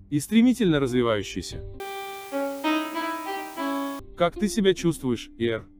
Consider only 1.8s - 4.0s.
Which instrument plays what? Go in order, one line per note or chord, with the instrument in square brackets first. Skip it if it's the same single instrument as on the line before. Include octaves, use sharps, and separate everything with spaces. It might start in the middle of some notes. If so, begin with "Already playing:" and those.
Already playing: [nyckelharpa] G4
[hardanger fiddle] C#4
[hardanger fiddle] D#4 [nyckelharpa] E4
[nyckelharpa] D#4 [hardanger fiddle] E4
[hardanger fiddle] G4
[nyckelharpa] C#4 [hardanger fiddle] E4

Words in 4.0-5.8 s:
Как ты себя чувствуешь, Эр?